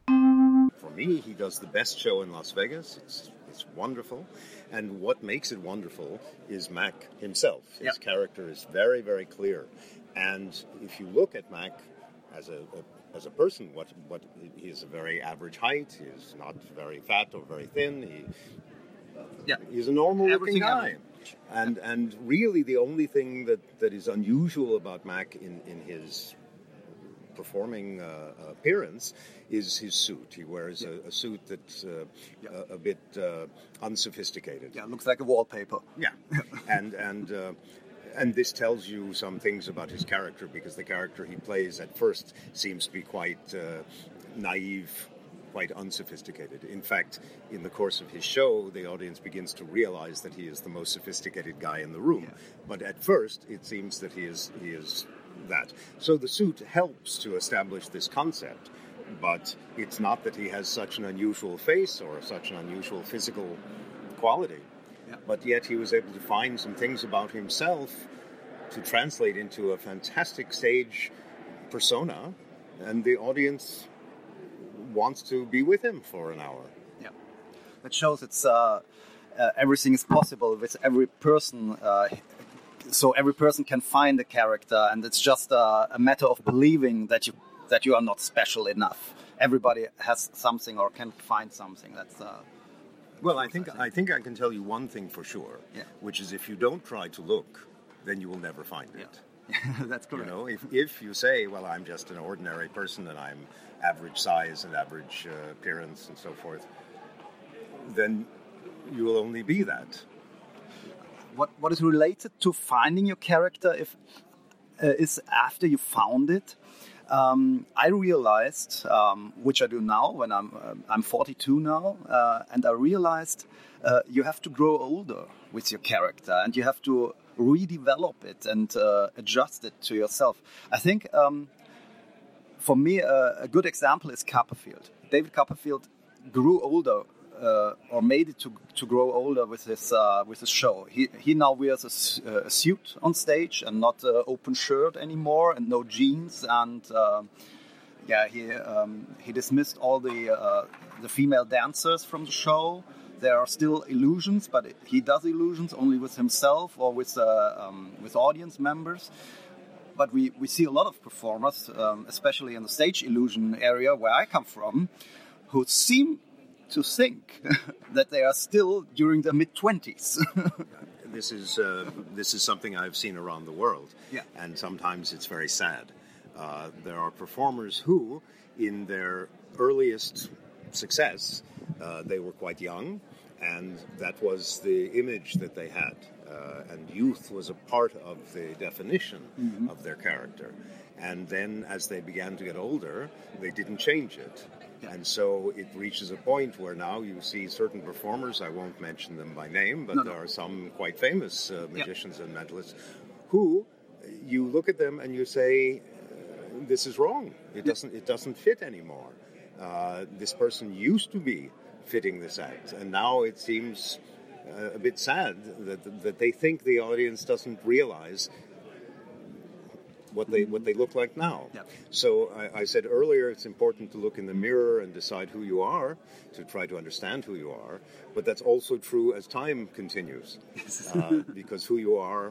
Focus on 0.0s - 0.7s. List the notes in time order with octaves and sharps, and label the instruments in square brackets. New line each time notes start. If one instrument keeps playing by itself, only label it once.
[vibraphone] C4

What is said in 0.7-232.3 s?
for me, he does the best show in Las Vegas. It's it's wonderful, and what makes it wonderful is Mac himself. His Yeah. character is very very clear, and if you look at Mac as a, a as a person, what what he is a very average height. He is not very fat or very thin. He Yeah. He's a normal looking guy. Average. And and really the only thing that, that is unusual about Mac in, in his performing uh, appearance is his suit. He wears a, a suit that's uh, a, a bit uh, unsophisticated. Yeah, looks like a wallpaper. Yeah, and and uh, and this tells you some things about his character because the character he plays at first seems to be quite uh, naive, quite unsophisticated. In fact, in the course of his show, the audience begins to realize that he is the most sophisticated guy in the room. But at first, it seems that he is he is that. So the suit helps to establish this concept. But it's not that he has such an unusual face or such an unusual physical quality Yeah. but yet he was able to find some things about himself to translate into a fantastic stage persona, and the audience wants to be with him for an hour. Yeah, that shows it's uh, uh, everything is possible with every person. Uh, so every person can find a character, and it's just a, a matter of believing that you that you are not special enough. Everybody has something or can find something. That's uh, Well, I think I think I can tell you one thing for sure, Yeah. which is if you don't try to look, then you will never find it. that's correct. You know, if, if you say, well, I'm just an ordinary person and I'm average size and average uh, appearance and so forth, then you will only be that. what what is related to finding your character if uh, is after you found it. Um, I realized, um, which I do now when I'm uh, I'm 42 now, uh, and I realized uh, you have to grow older with your character, and you have to redevelop it and uh, adjust it to yourself. I think um, for me, uh, a good example is Copperfield. David Copperfield grew older, uh, or made it to, to grow older with his uh, with his show. He he now wears a, a suit on stage and not uh, open shirt anymore, and no jeans. And uh, yeah, he um, he dismissed all the uh, the female dancers from the show. There are still illusions, but he does illusions only with himself or with uh, um, with audience members but we, we see a lot of performers, um, especially in the stage illusion area where I come from, who seem to think that they are still during their mid 20s. This is uh, this is something I've seen around the world, Yeah. and sometimes it's very sad. Uh, there are performers who, in their earliest success, uh, they were quite young, and that was the image that they had. Uh, and youth was a part of the definition mm-hmm. of their character. And then, as they began to get older, they didn't change it. Yeah. And so it reaches a point where now you see certain performers, I won't mention them by name, but no, no. there are some quite famous uh, magicians yeah. and mentalists who you look at them and you say, uh, this is wrong. It doesn't, it doesn't fit anymore. Uh, this person used to be fitting this act, and now it seems uh, a bit sad that, that they think the audience doesn't realize what they what they look like now. Yeah. So I, I, said earlier, it's important to look in the mirror and decide who you are, to try to understand who you are. But that's also true as time continues, uh, because who you are